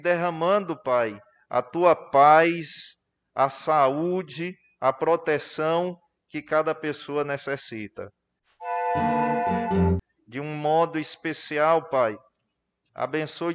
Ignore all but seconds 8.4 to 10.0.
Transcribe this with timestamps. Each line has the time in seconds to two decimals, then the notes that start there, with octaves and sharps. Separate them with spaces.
8.62 B4 F5 A5
8.95 D3 D#3 A#3
9.47 G#3 A#3 A4
9.71 F2 G3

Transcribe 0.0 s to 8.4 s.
derramando, Pai, a tua paz, a saúde, a proteção que cada pessoa necessita.